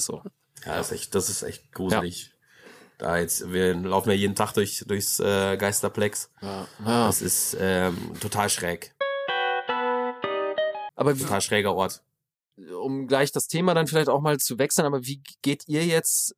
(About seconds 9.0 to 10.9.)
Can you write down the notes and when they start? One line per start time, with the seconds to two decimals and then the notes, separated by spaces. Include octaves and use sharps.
9.01 C#5
9.28 F#4 B4 G5
9.69 B3 B4 A5 B5 E6
10.24 D#4 G4 D5 D#6
10.58 D#5
10.75 G#5